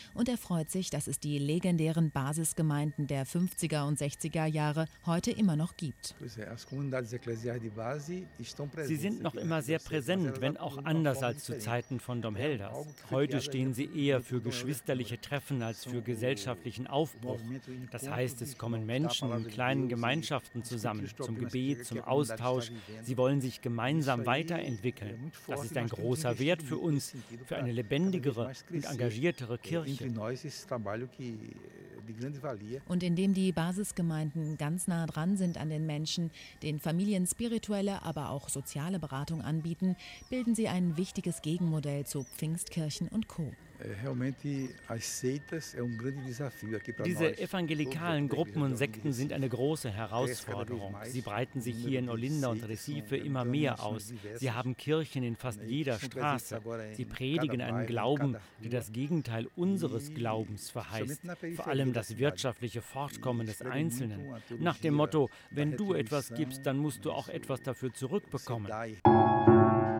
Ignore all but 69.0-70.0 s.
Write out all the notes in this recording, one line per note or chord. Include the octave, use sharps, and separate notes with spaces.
A2 G#5
A2